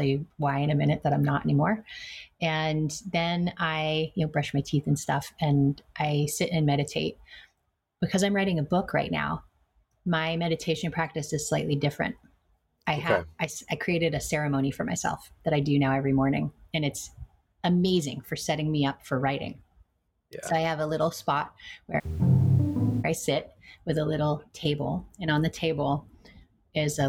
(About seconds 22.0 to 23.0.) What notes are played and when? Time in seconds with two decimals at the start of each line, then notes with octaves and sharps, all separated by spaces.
22.05 D#2
22.20 G2 C3 F3
22.41 G2 C3
22.59 D4
22.76 A1 A2 B3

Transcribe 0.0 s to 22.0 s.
you why in a minute that i'm not anymore. And then i you know brush my teeth and stuff and i sit and meditate. Because i'm writing a book right now my meditation practice is slightly different i have I, I, created a ceremony for myself that i do now every morning and it's amazing for setting me up for writing. Yeah. so i have a little spot where